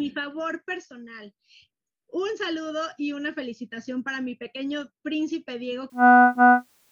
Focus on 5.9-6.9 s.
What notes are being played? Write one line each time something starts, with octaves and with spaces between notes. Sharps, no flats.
B3
B3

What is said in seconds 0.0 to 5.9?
mi favor personal. Un saludo y una felicitación para mi pequeño príncipe Diego,